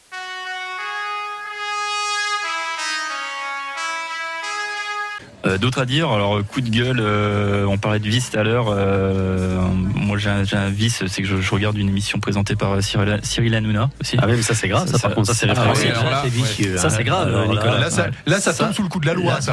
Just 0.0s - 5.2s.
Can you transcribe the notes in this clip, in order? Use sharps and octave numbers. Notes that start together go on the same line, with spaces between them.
F#4
F#4
G#4
G#4
E4
D#4
C#4
E4
E4
G#4
G#4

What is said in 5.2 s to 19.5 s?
Euh, D'autres à dire, alors coup de gueule, euh, on parlait de vice tout à l'heure. euh, moi j'ai un, j'ai un vice, c'est que je, je regarde une émission présentée par Cyril, Cyril Hanouna aussi. Ah oui, mais ça c'est grave, ça, par contre, ça c'est Ah ouais, là, c'est. Ça, hein. c'est grave, Alors Nicolas. là, ça, là, ça Ça- tombe sous le coup de la loi, Là, ça.